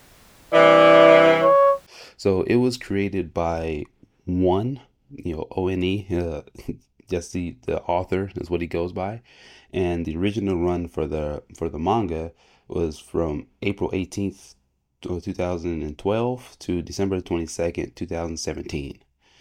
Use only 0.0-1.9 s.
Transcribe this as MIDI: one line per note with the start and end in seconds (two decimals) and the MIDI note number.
0.53 1.46 43
0.53 1.46 48
0.53 1.46 52
0.53 1.26 74
1.42 1.73 73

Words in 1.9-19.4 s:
So it was created by ONE, you know, O N E, uh, just the the author is what he goes by, and the original run for the for the manga was from April 18th, 2012 to December 22nd, 2017,